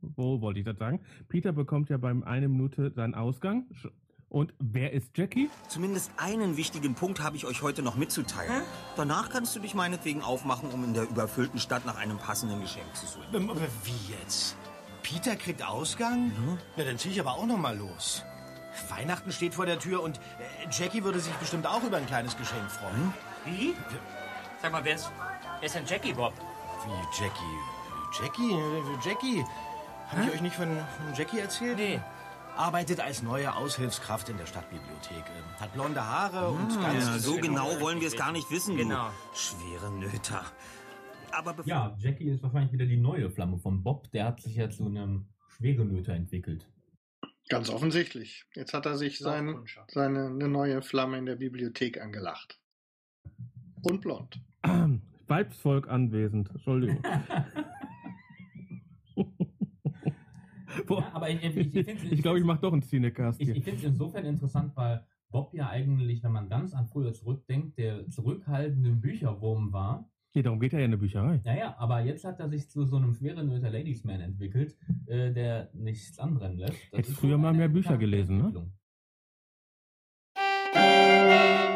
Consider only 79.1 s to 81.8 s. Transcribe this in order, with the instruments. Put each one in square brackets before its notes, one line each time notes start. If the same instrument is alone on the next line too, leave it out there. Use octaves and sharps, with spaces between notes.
[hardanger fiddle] G4
[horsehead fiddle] G3 F5 [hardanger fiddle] C#4 G5
[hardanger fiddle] F#4 E5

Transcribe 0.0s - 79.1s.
Wo wollte ich das sagen? Peter bekommt ja beim eine Minute seinen Ausgang. Und wer ist Jackie? Zumindest einen wichtigen Punkt habe ich euch heute noch mitzuteilen. Danach kannst du dich meinetwegen aufmachen, um in der überfüllten Stadt nach einem passenden Geschenk zu suchen. Aber Wie jetzt? Peter kriegt Ausgang? Na, dann zieh ich aber auch noch mal los. Weihnachten steht vor der Tür und äh, Jackie würde sich bestimmt auch über ein kleines Geschenk freuen. Wie? Sag mal, wer ist, wer ist denn Jackie, Bob? Wie Jackie? Jackie? Äh, Jackie? Habe ich euch nicht von, von Jackie erzählt? Nee. Arbeitet als neue Aushilfskraft in der Stadtbibliothek. äh, Hat blonde Haare und Hm, ganz... ja, so genau wollen wir es gar nicht wissen, Genau. du schwere Nöter. Aber bevor... Ja, Jackie ist wahrscheinlich wieder die neue Flamme von Bob. Der hat sich ja zu einem Schwerenöter entwickelt. Ganz offensichtlich. Jetzt hat er sich sein, seine eine neue Flamme in der Bibliothek angelacht. Und blond. Weibsvolk anwesend. Entschuldigung. Ja, aber ich, ich, ich finde ich glaube, ich mache doch einen Cinecast Ich, hier. ich finde es insofern interessant, weil Bob ja eigentlich, wenn man ganz an früher zurückdenkt, der zurückhaltende Bücherwurm war. Hier, darum geht er ja in der Bücherei. Naja, aber jetzt hat er sich zu so einem schwerenöter Ladiesman entwickelt, äh, der nichts anbrennen lässt. Das Hättest früher mal mehr Bücher gelesen, ne?